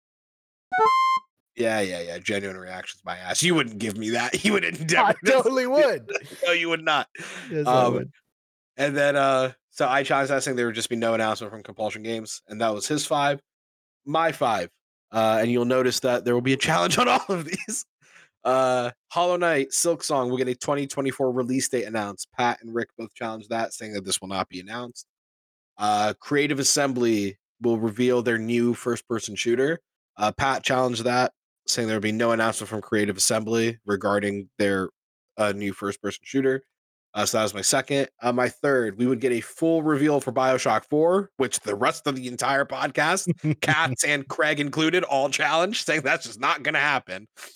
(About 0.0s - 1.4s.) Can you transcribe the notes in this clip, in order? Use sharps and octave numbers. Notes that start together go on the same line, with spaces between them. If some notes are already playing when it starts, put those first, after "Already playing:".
F#5
A4
C6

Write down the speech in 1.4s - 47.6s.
Yeah, yeah, yeah. Genuine reactions, my ass. You wouldn't give me that. You would I endeavor. to- totally would. no, you would not. Yes, I Um, would. And then uh so I challenged that saying there would just be no announcement from Compulsion Games, and that was his five. My five. Uh and you'll notice that there will be a challenge on all of these. Uh Hollow Knight, Silksong will get a 2024 release date announced. Pat and Rick both challenged that, saying that this will not be announced. Uh Creative Assembly will reveal their new first person shooter. Uh Pat challenged that, saying there will be no announcement from Creative Assembly regarding their uh, new first person shooter. Uh, so that was my second. Uh, my third, we would get a full reveal for Bioshock 4, which the rest of the entire podcast, Cats and Craig included, all challenged, saying that's just not going to happen.